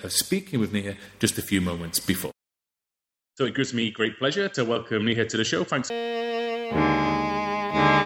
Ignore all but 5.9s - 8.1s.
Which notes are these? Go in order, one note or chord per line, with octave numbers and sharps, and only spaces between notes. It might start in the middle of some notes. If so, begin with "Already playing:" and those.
Already playing: A#3
D#2 D3 G#3
D#2 D3 G#3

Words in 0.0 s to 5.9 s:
of speaking with Neha just a few moments before. So it gives me great pleasure to welcome Neha to the show. Thanks